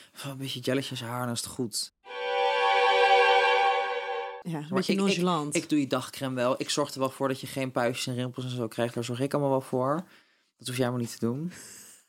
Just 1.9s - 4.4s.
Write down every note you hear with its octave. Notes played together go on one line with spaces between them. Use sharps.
G4 B4 C#5 G5 A5